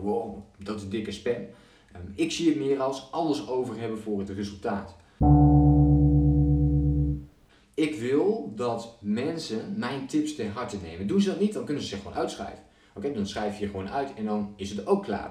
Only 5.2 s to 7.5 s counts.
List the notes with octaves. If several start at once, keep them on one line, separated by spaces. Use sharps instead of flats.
C#2 D3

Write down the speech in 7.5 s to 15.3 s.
Ik wil dat mensen mijn tips ter harte nemen. Doen ze dat niet, dan kunnen ze zich gewoon uitschrijven. Oké, dan schrijf je gewoon uit en dan is het ook klaar.